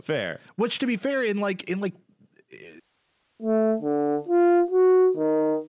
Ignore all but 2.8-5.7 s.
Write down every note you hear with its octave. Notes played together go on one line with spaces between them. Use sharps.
A3
D3
F4
F#4
D#3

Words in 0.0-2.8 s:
fair. Which, to be fair, in like in like uh,